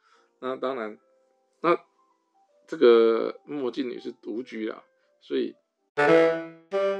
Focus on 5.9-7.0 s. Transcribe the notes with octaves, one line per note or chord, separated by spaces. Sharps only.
D3
E3
G3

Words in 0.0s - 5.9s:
那当然，那这个墨镜女是独居啊，所以